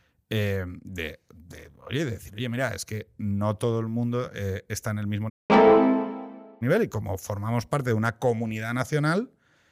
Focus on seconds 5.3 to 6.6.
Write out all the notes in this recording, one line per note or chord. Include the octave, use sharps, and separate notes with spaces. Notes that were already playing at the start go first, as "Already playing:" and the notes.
G#3 A#3 C4 E4 A4